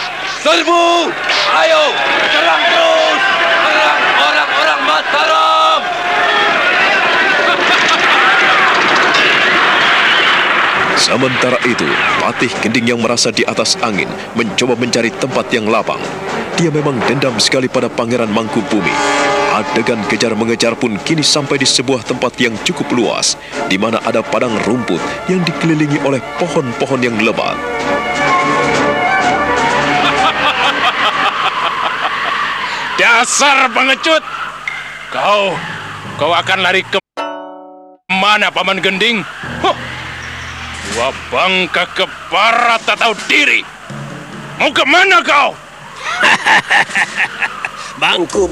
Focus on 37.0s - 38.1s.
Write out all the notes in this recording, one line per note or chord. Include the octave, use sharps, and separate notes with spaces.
F#3 D4 E5 F#5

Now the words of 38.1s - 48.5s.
mana, Paman Gending? Huh. Dua bangka ke barat tak tahu diri. Mau ke mana kau? Bangku